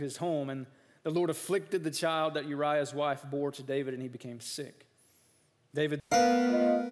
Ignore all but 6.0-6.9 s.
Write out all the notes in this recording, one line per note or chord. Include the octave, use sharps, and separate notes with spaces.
A3 B3 A#4 B4 F5
F4 D#5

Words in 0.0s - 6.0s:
his home, and the Lord afflicted the child that Uriah's wife bore to David, and he became sick. David